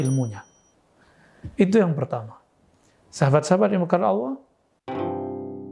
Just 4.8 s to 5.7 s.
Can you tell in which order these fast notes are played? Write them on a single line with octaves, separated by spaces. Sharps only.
C3 E3 G2 F3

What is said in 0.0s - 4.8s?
ilmunya. Itu yang pertama. Sahabat-sahabat yang bukan Allah,